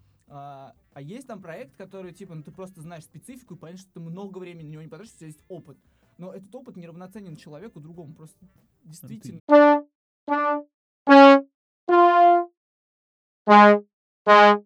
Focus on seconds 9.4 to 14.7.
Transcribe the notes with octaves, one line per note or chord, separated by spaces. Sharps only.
D4
D4
C#4
F4
G#3
G#3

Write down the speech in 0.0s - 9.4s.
А, а есть там проект, который, типа, ну ты просто знаешь специфику и понимаешь, что ты много времени на него не потратишь, у тебя есть опыт. Но этот опыт неравноценен человеку другому. Просто действительно...